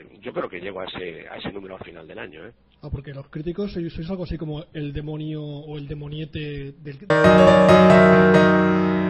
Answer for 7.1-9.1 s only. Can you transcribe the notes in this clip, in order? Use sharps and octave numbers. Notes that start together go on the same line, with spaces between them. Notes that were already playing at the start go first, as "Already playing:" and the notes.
Already playing: D#3 D5
F#2 D#5
C#5
F#2 D5
F#2 D#5
D#3 E5
D#3
D#3 D#5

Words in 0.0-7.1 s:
yo creo que llego a ese, a ese número al final del año, ¿eh? Ah, porque los críticos sois, sois algo así como el demonio o el demoniete del,